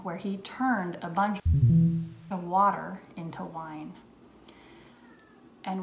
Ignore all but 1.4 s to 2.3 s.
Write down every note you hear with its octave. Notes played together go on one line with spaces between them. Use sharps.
E2
C#3
A#2
E3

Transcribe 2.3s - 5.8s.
of water into wine. And